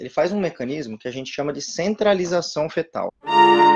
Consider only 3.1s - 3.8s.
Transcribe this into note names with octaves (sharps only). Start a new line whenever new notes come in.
D3 G#3 D4 F4 A#5